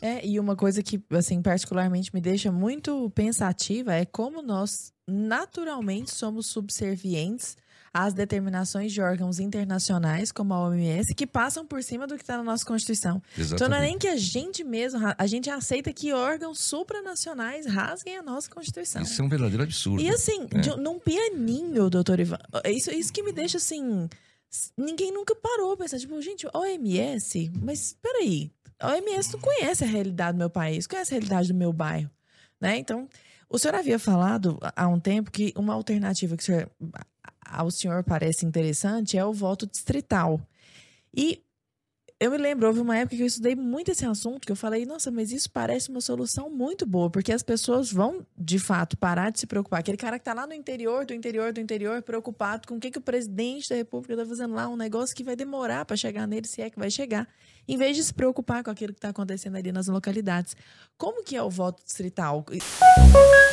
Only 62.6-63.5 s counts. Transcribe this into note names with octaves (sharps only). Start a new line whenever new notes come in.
F#5
C2
C#5
G#6